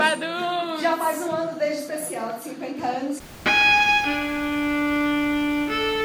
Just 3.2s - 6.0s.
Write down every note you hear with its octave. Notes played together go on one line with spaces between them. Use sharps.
G#5
D4
A4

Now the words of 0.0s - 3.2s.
Badu! Já faz um ano desde especial de 50 anos.